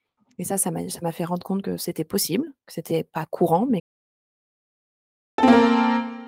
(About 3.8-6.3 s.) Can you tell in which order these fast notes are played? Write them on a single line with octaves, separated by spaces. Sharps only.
A4 C4 A#3 A#4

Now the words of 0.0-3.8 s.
Et ça, ça m'a fait rendre compte que c'était possible, que c'était pas courant, mais